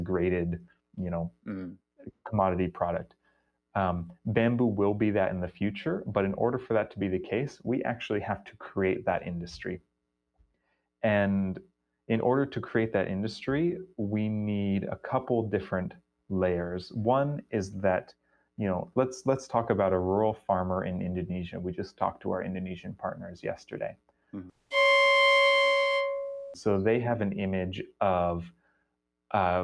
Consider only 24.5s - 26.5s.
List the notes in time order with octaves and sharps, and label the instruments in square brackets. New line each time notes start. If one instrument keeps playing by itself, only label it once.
[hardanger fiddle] C#5 C6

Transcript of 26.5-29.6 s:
So they have an image of uh,